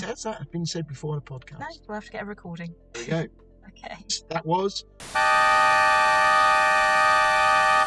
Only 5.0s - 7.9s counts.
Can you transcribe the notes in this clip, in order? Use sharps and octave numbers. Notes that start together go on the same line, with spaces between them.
D#5 G5 A5 D6 D#6 F#6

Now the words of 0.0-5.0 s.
said. That has been said before on a podcast. No, we'll have to get a recording. There we go. Okay. That was